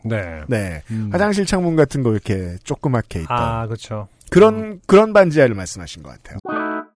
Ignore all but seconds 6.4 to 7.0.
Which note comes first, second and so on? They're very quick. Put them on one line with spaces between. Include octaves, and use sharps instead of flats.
F#4 D#4 A3 D5 E4